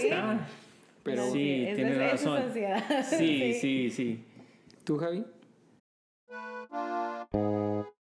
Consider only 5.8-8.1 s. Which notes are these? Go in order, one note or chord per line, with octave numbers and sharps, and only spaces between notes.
A3 B4
A#3 D4 F4
G#2 B3 G#4